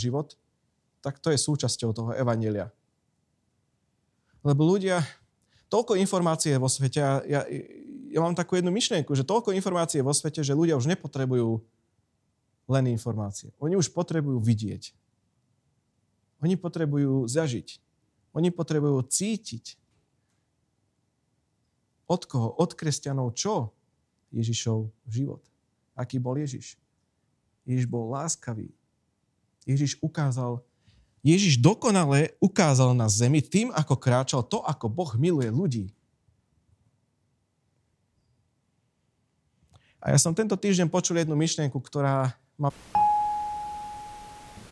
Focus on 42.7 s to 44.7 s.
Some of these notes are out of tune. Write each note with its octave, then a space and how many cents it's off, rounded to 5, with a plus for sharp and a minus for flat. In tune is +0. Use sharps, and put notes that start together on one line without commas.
G#5 +10